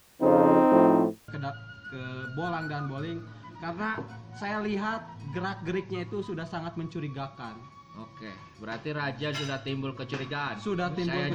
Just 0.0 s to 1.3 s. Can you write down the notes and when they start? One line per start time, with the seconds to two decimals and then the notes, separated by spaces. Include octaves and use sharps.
0.21 F2 C#3 F3 C4 D#4
0.69 A2 F3